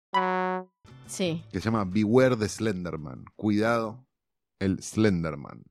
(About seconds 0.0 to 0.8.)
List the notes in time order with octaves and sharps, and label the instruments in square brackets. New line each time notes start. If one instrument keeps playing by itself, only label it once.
[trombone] F#3 [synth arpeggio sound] B5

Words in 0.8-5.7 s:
Sí. que se llama Beware the Slenderman. Cuidado, el Slenderman.